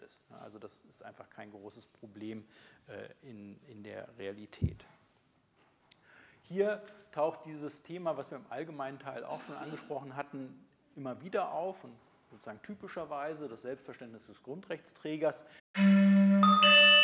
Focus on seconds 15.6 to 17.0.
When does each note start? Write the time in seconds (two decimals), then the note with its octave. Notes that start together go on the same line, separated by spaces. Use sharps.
15.76 G3
16.43 D#6
16.63 D5 E7 F#7